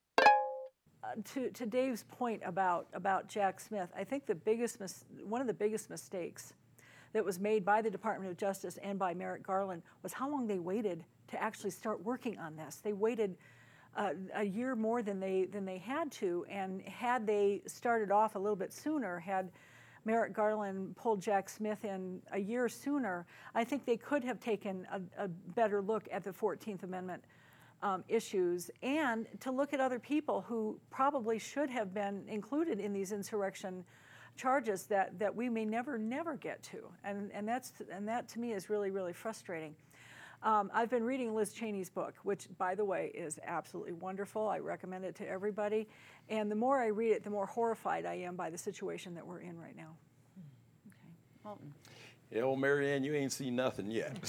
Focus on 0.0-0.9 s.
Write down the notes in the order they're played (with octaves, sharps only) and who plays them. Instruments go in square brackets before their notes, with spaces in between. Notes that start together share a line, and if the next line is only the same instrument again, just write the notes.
[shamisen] C5
D5
G#5